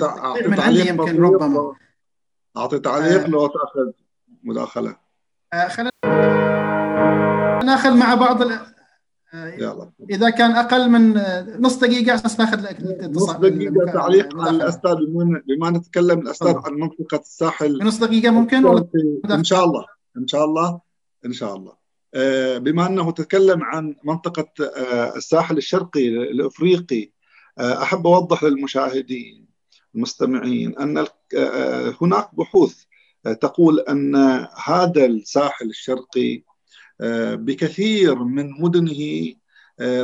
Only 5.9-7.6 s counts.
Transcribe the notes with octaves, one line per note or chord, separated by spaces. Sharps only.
G#2 D#3 G#3 B4
A#4
B4
G#2 D#3 G#3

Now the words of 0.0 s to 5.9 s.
أعطي تعليق يمكن ربما. أعطي تعليق لو تأخذ مداخلة. آه، خلينا